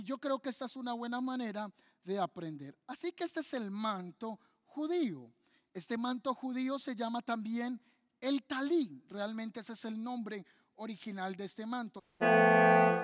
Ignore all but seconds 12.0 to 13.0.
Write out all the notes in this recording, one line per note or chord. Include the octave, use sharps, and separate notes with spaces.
F3 A3 B3 G5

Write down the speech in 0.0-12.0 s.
yo creo que esta es una buena manera de aprender. Así que este es el manto judío. Este manto judío se llama también el talí, realmente ese es el nombre original de este manto,